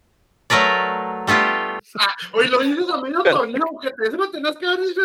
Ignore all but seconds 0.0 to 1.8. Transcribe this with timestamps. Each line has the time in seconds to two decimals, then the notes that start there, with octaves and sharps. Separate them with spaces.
0.50 F#3 A3 A#4 B4 D5
1.27 G3 A3 B3 F4 G4